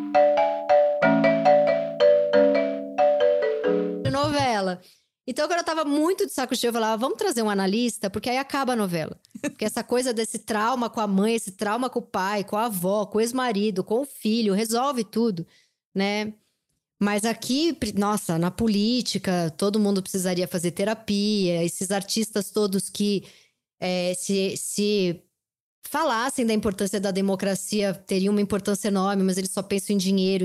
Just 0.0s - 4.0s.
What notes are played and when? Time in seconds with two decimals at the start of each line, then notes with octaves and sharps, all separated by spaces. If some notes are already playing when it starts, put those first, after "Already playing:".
Already playing: G#3 D4
0.15 D5 F#5
0.37 E5 G#5
0.69 D5 F#5
1.02 E3 A3 C#4 C#5 E5
1.24 C#5 E5
1.45 D5 F#5
1.67 C#5 E5
2.00 B4 D5
2.33 G#3 C#4 B4 D5
2.55 C#5 E5
2.98 D5 F#5
3.20 B4 D5
3.42 A4 C#5
3.64 F#3 A3 D4 G#4 B4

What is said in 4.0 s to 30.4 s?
de novela. Então, quando eu tava muito de saco cheio, eu falava, vamos trazer um analista, porque aí acaba a novela. Porque essa coisa desse trauma com a mãe, esse trauma com o pai, com a avó, com o ex-marido, com o filho, resolve tudo, né? Mas aqui, nossa, na política, todo mundo precisaria fazer terapia, esses artistas todos que é, se, se falassem da importância da democracia teriam uma importância enorme, mas eles só pensam em dinheiro,